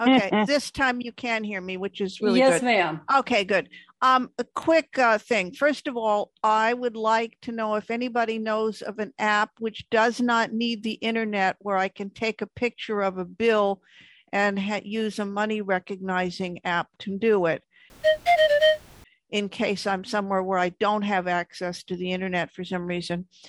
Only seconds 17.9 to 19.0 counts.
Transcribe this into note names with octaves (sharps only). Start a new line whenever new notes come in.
D#5
F5
D#5
D5
D#5